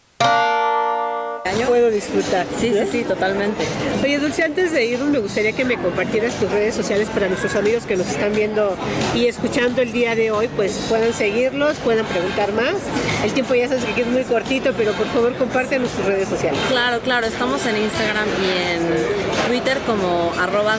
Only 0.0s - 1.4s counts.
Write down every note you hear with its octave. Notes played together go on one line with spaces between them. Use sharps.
A#3 D4